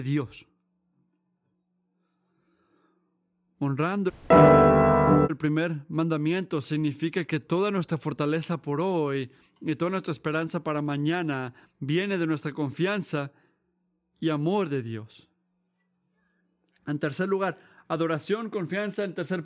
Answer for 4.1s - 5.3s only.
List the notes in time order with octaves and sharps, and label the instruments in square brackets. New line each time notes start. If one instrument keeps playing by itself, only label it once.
[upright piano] D#2 D3 G3 B3 E5
D3 G3 B3